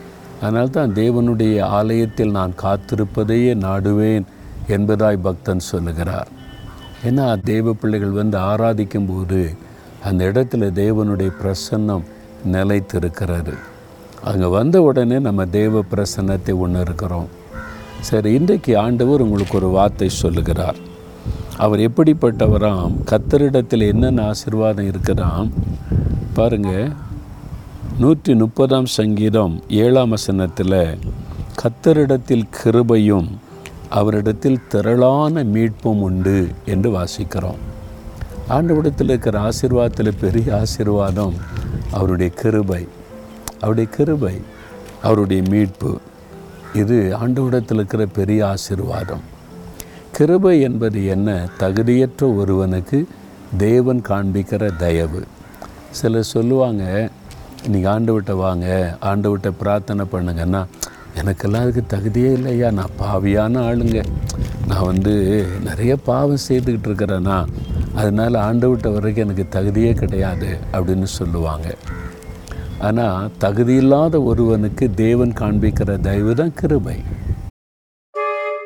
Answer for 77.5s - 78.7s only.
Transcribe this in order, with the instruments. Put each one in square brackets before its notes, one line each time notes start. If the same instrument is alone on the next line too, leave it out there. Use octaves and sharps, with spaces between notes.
[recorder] G#4 [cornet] D5